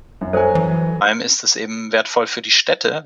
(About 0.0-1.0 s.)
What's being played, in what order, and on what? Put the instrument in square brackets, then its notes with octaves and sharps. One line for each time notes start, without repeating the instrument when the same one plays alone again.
[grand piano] F#2
[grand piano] F#3 G#5 [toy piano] A4 C5
[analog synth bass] E3